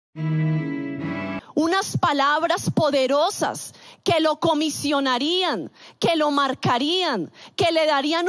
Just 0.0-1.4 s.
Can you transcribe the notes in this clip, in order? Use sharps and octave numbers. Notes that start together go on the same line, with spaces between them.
D#3 G3 A#3 E4
C#3
G2 E3 G3 C#4 E4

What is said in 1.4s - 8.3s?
unas palabras poderosas que lo comisionarían, que lo marcarían, que le darían